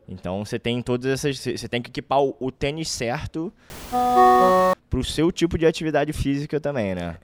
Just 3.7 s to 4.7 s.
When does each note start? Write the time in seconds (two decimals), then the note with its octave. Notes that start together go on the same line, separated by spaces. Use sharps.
3.92 B3
4.16 F#4
4.40 F#3